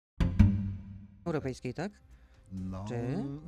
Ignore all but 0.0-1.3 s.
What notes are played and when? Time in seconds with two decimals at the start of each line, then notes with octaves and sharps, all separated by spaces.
0.20 F2
0.39 G2